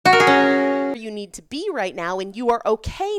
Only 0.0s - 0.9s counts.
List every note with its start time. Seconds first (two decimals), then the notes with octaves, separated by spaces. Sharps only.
0.05 F#4
0.13 A#4
0.20 G#4
0.27 C#4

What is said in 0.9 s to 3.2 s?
you need to be right now and you are okay